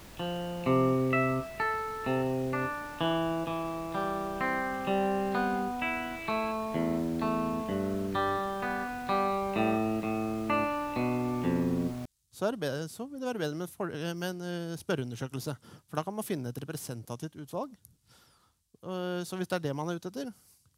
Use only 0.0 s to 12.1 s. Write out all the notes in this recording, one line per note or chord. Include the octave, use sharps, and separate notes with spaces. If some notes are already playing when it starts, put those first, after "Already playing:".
F3
C3
E5
A4
C3
D4
E3
E3
G3
C4
G3
B3
E4
A3
E2
A3
G2
G3
B3
G3
A2
A2
D4
B2
F2